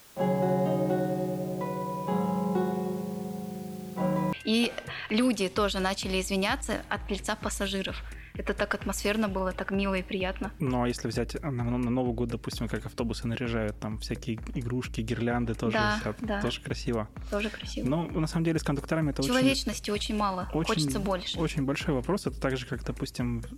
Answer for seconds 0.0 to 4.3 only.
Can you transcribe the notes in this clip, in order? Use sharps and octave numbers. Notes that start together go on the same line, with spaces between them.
D#2 C#3 F#3 G#4
F#4
D#4
F#4
B4
G#2 F#3 G#4
F#4
D#2 D#3 F#3 B4
B4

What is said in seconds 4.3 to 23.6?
И люди тоже начали извиняться от лица пассажиров. Это так атмосферно было, так мило и приятно. Ну, а если взять на, на Новый год, допустим, как автобусы наряжают, там всякие игрушки, гирлянды тоже Да, висят, да. тоже красиво. Тоже красиво. Но на самом деле с кондукторами это очень, Человечности очень, мало, очень, хочется больше. очень большой вопрос. Это так же, как, допустим,